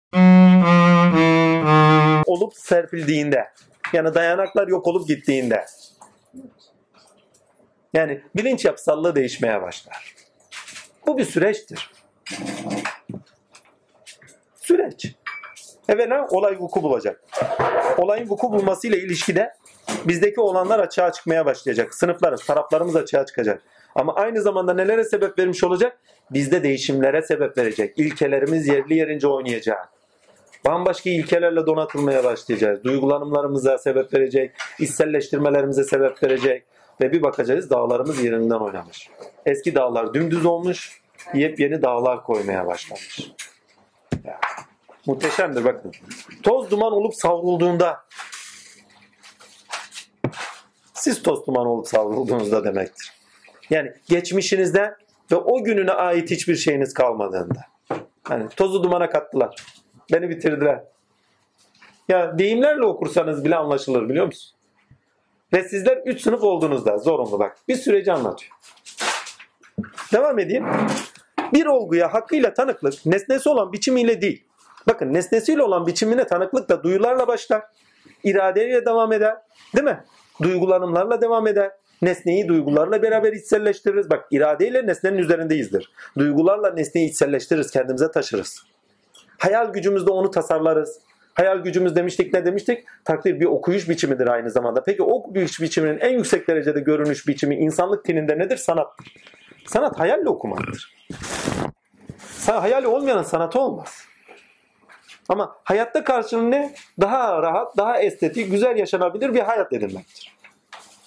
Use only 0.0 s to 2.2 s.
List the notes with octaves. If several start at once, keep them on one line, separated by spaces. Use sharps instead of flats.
F#3
F3
E3
D#3